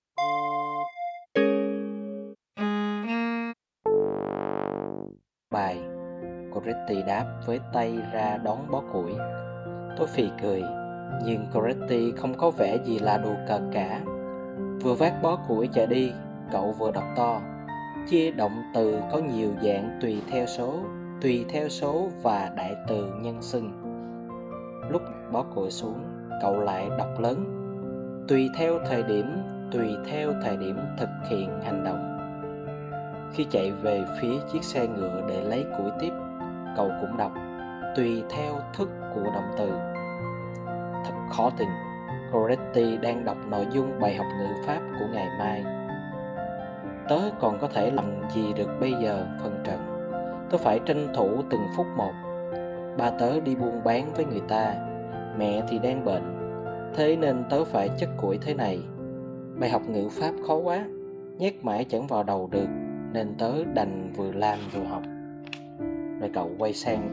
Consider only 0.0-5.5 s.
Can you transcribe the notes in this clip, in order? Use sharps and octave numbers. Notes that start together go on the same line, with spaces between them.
D3 F5 C6
G#3 C#4 G#4 A#4 C#5
G#3
A#3
G1 A4